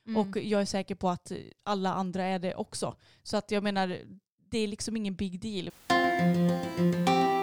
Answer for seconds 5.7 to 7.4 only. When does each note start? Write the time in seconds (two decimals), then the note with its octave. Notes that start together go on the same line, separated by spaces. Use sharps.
5.90 C4 F4
6.04 E4
6.19 F3
6.34 F3
6.49 C4
6.63 E4
6.77 F3
6.92 F3
7.07 C4 G4
7.21 E4